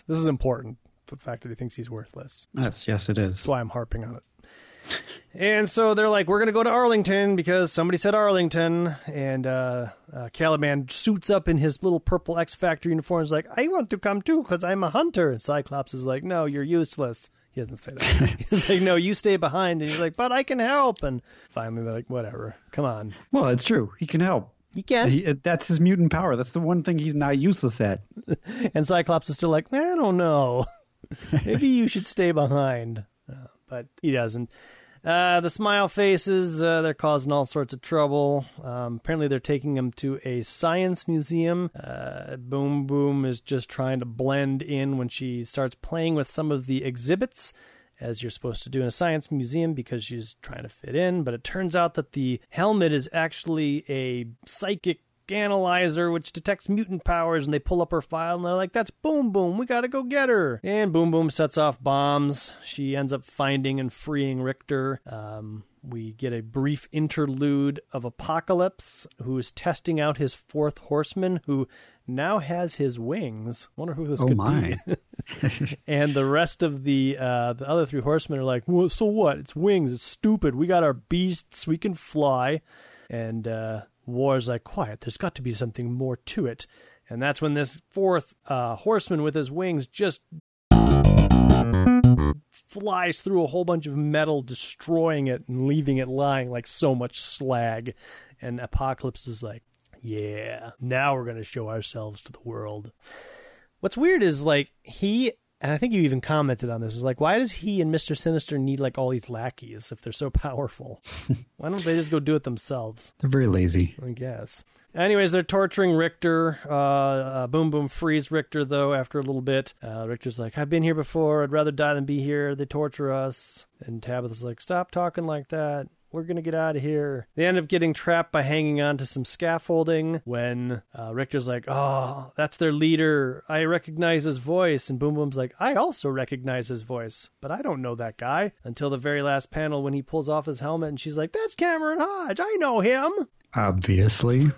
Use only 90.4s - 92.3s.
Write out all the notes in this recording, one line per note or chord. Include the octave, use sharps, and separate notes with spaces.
A1
C#2
G1
G1
B1
B1
A#2
F#2
B3
B2
D2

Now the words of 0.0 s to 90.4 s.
This is important. The fact that he thinks he's worthless. Yes, yes, it is. That's why I'm harping on it. And so they're like, we're going to go to Arlington because somebody said Arlington. And uh, uh, Caliban suits up in his little purple X Factor uniform. He's like, I want to come too because I'm a hunter. And Cyclops is like, no, you're useless. He doesn't say that. he's like, no, you stay behind. And he's like, but I can help. And finally, they're like, whatever. Come on. Well, it's true. He can help. He can. He, that's his mutant power. That's the one thing he's not useless at. And Cyclops is still like, I don't know. Maybe you should stay behind. Uh, but he doesn't. Uh, the smile faces, uh, they're causing all sorts of trouble. Um, apparently, they're taking him to a science museum. Uh, Boom Boom is just trying to blend in when she starts playing with some of the exhibits, as you're supposed to do in a science museum because she's trying to fit in. But it turns out that the helmet is actually a psychic analyzer which detects mutant powers and they pull up her file and they're like that's boom boom we gotta go get her and boom boom sets off bombs she ends up finding and freeing richter um, we get a brief interlude of apocalypse who is testing out his fourth horseman who now has his wings wonder who this Oh could my. be and the rest of the uh, the other three horsemen are like, well, so what? It's wings. It's stupid. We got our beasts. We can fly. And uh, War's like, quiet. There's got to be something more to it. And that's when this fourth uh, horseman with his wings just